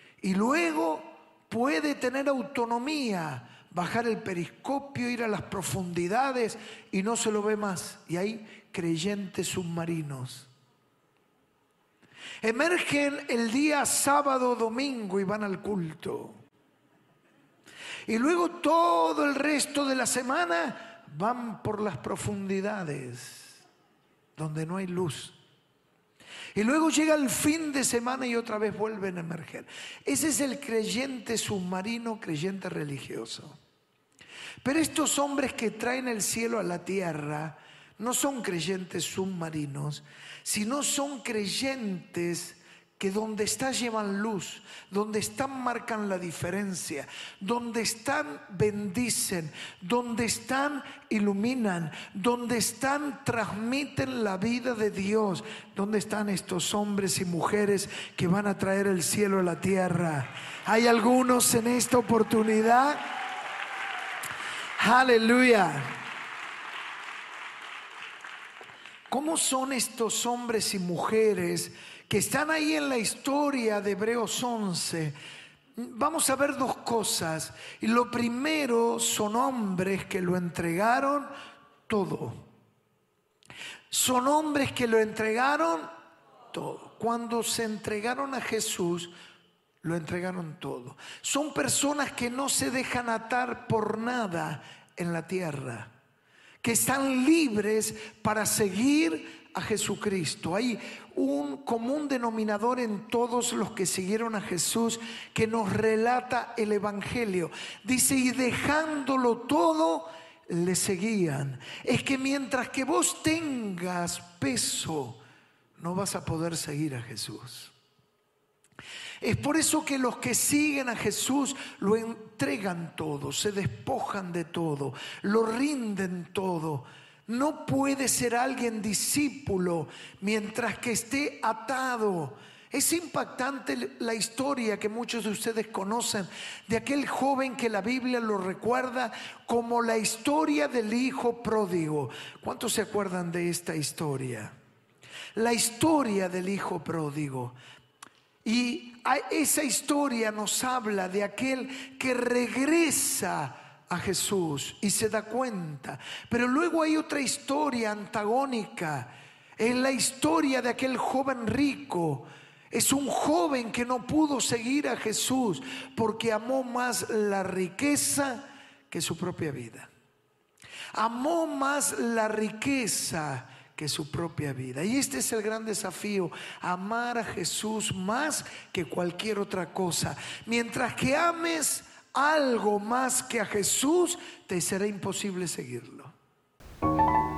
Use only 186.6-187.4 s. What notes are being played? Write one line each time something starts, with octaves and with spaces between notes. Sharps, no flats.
D#2 C#6
A5
B5
A5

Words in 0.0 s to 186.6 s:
y luego puede tener autonomía, bajar el periscopio, ir a las profundidades y no se lo ve más. Y hay creyentes submarinos. Emergen el día sábado, domingo y van al culto. Y luego todo el resto de la semana van por las profundidades donde no hay luz. Y luego llega el fin de semana y otra vez vuelven a emerger. Ese es el creyente submarino, creyente religioso. Pero estos hombres que traen el cielo a la tierra no son creyentes submarinos, sino son creyentes que donde están llevan luz, donde están marcan la diferencia, donde están bendicen, donde están iluminan, donde están transmiten la vida de Dios, donde están estos hombres y mujeres que van a traer el cielo a la tierra. ¿Hay algunos en esta oportunidad? Aleluya. ¿Cómo son estos hombres y mujeres que están ahí en la historia de Hebreos 11? Vamos a ver dos cosas. Y lo primero son hombres que lo entregaron todo. Son hombres que lo entregaron todo. Cuando se entregaron a Jesús, lo entregaron todo. Son personas que no se dejan atar por nada en la tierra, que están libres para seguir a Jesucristo. Hay un común denominador en todos los que siguieron a Jesús que nos relata el Evangelio. Dice, y dejándolo todo, le seguían. Es que mientras que vos tengas peso, no vas a poder seguir a Jesús. Es por eso que los que siguen a Jesús lo entregan todo, se despojan de todo, lo rinden todo. No puede ser alguien discípulo mientras que esté atado. Es impactante la historia que muchos de ustedes conocen de aquel joven que la Biblia lo recuerda como la historia del hijo pródigo. ¿Cuántos se acuerdan de esta historia? La historia del hijo pródigo. Y esa historia nos habla de aquel que regresa a Jesús y se da cuenta. Pero luego hay otra historia antagónica. Es la historia de aquel joven rico. Es un joven que no pudo seguir a Jesús porque amó más la riqueza que su propia vida. Amó más la riqueza que su propia vida. Y este es el gran desafío, amar a Jesús más que cualquier otra cosa. Mientras que ames algo más que a Jesús, te será imposible seguirlo.